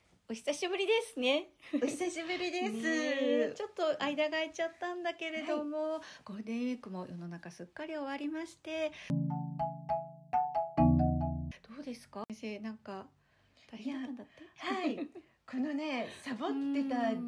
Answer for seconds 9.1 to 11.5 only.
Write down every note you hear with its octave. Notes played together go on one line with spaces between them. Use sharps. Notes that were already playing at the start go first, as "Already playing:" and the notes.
Already playing: C#3 E3 A3 C#4
F#5 A5
E5 G#5
E5 G#5
F#5 A5
E5 G#5
D#2 C#3 E3 B3 D#4 E5 G#5
D#5 F#5
E5 G#5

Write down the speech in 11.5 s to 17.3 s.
どうですか？先生なんか大変だったんだって？はい、このね、サボってた